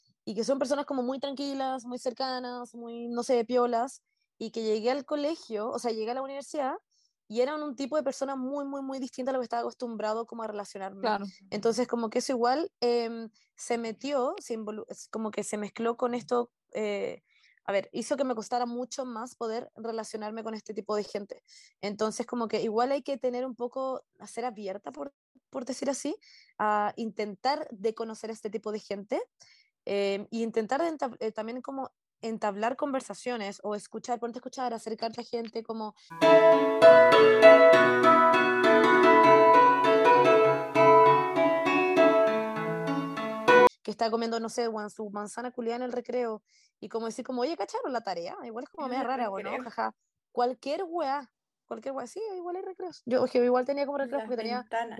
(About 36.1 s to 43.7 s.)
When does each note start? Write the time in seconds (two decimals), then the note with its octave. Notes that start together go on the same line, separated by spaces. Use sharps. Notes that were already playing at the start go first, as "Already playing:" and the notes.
Already playing: E3
36.21 C#4 E4 A4
36.52 C#4
36.82 B2 B4 E5
37.12 B2 A4 C#5
37.42 C#4 B4 E5
37.73 B2 F#4
38.03 B3 E4
38.33 B2 F#4
38.63 B3 E4 A4
38.84 F#4
38.94 B2
39.03 E4 A4
39.23 C#3 E4 A4
39.53 C#4 F#4 B4
39.84 C#4 E4 A4
40.05 F#4 B4
40.14 C#3
40.24 E4 A4
40.44 C#3
40.75 C#3 E4 A4
41.05 C#3 F#4
41.36 C#4 E4
41.65 C#4 F#4
41.96 C#4 E4 A4
42.27 A3
42.56 E3
42.87 C#4
43.17 A3
43.48 A3 F#4 B4